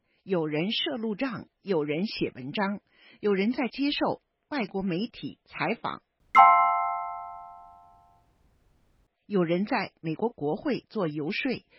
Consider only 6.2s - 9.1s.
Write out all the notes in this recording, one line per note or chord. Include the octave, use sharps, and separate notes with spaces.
F5 G5 A5 C6 E6 C7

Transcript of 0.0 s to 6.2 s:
有人设路障，有人写文章，有人在接受外国媒体采访，